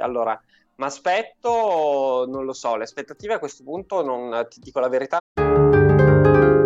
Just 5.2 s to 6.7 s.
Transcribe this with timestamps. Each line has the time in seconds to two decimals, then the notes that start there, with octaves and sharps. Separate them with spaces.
5.37 D2 G#4
5.56 D3
5.72 G2 G4
5.89 G#3
5.99 C5
6.07 G2 A#4
6.24 C4 G#4
6.34 G4
6.42 F4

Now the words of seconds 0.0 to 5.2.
Allora, mi aspetto, non lo so, le aspettative a questo punto, non, ti dico la verità,